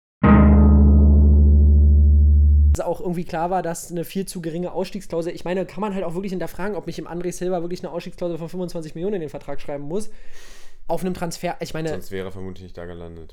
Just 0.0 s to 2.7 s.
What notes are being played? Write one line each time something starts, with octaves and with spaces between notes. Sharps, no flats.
D2 D3 D#3 G#3